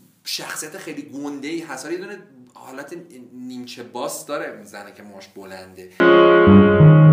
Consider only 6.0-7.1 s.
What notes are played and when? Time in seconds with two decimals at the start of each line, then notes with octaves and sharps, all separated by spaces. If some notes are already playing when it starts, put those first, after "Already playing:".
Already playing: F3 G#3 C#4
6.47 G2
6.80 D#3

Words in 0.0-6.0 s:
شخصیت خیلی گنده ای هست یه دونه حالت نیمچه boss داره می‌زنه که موهاش بلنده.